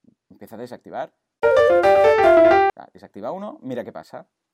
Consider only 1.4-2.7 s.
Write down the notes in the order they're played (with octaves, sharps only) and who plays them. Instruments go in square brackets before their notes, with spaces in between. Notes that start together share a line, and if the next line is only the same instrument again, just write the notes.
[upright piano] A#4 [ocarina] D5
[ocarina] C5
[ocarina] A#4 [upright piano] D5
[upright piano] F4 [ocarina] C5
[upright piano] G4 [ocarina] D5
[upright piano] G4
A4
G4
[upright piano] F4 [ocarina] E5
[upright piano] E4
F4
G4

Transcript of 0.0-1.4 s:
empieza a desactivar,